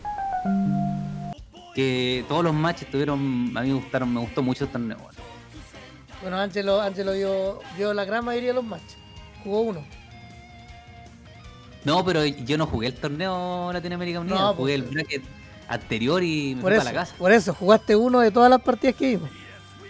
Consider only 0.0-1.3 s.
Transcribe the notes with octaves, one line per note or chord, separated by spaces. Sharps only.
G#5
G5
F#5
G3 F5
D3